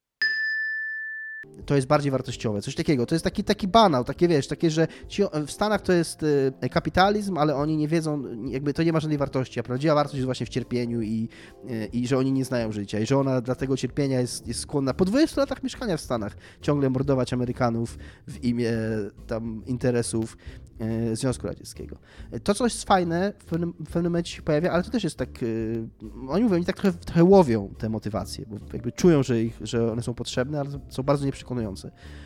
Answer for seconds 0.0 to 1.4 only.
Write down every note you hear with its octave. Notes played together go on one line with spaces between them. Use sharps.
A6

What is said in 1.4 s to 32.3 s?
to jest bardziej wartościowe. Coś takiego. To jest taki, taki banał, takie wiesz, takie, że ci, w Stanach to jest e, kapitalizm, ale oni nie wiedzą, jakby to nie ma żadnej wartości, a prawdziwa wartość jest właśnie w cierpieniu i, e, i że oni nie znają życia i że ona dla tego cierpienia jest, jest skłonna po 20 latach mieszkania w Stanach ciągle mordować Amerykanów w imię tam interesów e, Związku Radzieckiego. To coś jest fajne, w pewnym, w pewnym momencie się pojawia, ale to też jest tak, oni mówią, oni tak trochę, trochę łowią te motywacje, bo jakby czują, że, ich, że one są potrzebne, ale są bardzo nieprzyjemne przekonujące.